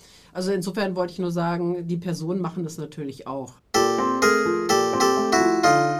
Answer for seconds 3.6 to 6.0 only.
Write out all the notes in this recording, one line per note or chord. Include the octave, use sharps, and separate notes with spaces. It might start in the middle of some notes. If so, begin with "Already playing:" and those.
A#2 G4 A4
C4
A3 G#4 A#4
F3
A#2 G4 A4
C4
G4 A4
A3
E4 F#4
F3
D3 D#4 F4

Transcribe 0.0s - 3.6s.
Also insofern wollte ich nur sagen, die Personen machen das natürlich auch.